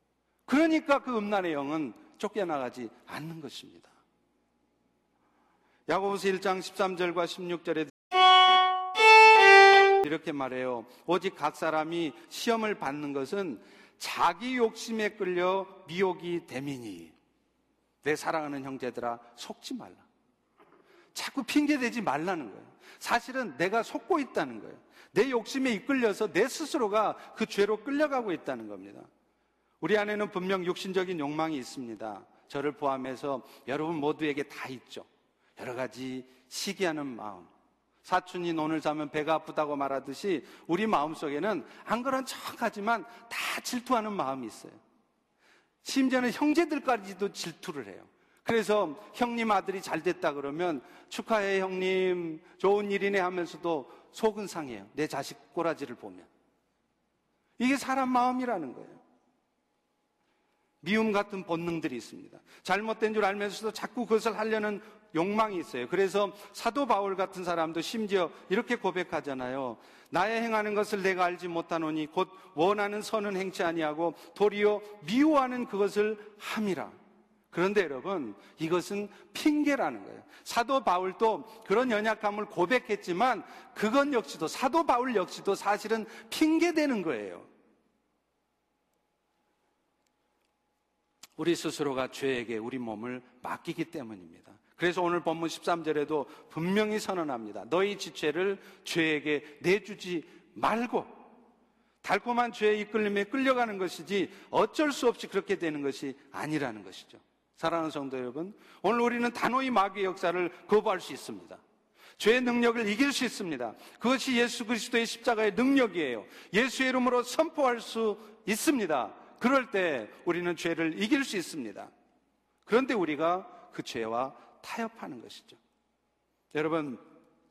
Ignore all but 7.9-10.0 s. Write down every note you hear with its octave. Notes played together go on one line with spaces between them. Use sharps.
F#4
A4
G4